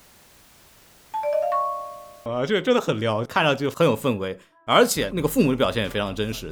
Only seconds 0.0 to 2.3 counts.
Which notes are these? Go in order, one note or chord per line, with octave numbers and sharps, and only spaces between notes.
A5
D5
D#5
F5
C#6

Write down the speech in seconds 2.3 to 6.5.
啊，就真的很撩，看上去很有氛围，而且那个父母的表现也非常真实。